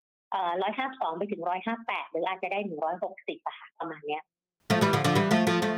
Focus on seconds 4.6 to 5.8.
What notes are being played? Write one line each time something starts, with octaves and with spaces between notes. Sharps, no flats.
F3 A3
E3 G3
D3 F3
D3 F3
E3 G3
F3 A3
F3 A3
F3 A3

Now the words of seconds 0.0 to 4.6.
เอ่อร้อยห้าสองไปถึงร้อยห้าแปดหรืออาจจะได้หนึ่งร้อยหกสิบอะค่ะประมาณเนี้ย